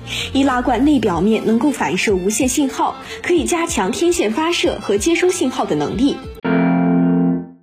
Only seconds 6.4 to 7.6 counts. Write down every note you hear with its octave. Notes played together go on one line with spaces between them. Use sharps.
F2 A3 A#4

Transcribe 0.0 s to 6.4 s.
易拉罐内表面能够反射无线信号可以加强天线发射和接收信号的能力。